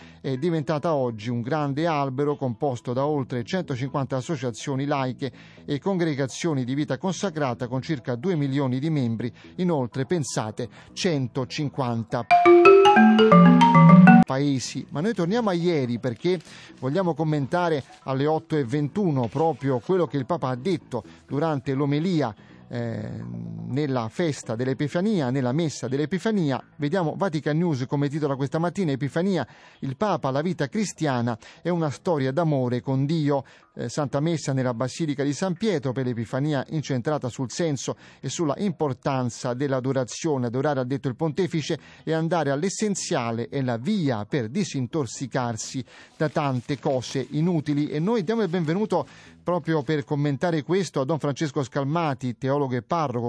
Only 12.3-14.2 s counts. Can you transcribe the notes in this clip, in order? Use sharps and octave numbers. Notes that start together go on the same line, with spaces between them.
F5
F4
G4
G#5
A3
A4
F3
B3
A#5
E3
F#3
A#3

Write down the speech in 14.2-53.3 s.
paesi. Ma noi torniamo a ieri perché vogliamo commentare alle 8.21 proprio quello che il Papa ha detto durante l'omelia eh, nella festa dell'Epifania, nella messa dell'Epifania. Vediamo Vatican News come titola questa mattina Epifania, il Papa, la vita cristiana è una storia d'amore con Dio. Eh, Santa Messa nella Basilica di San Pietro per l'Epifania incentrata sul senso e sulla importanza dell'adorazione. Adorare, ha detto il Pontefice, e andare all'essenziale è la via per disintossicarsi da tante cose inutili. E noi diamo il benvenuto proprio per commentare questo a Don Francesco Scalmati, teologo e parroco.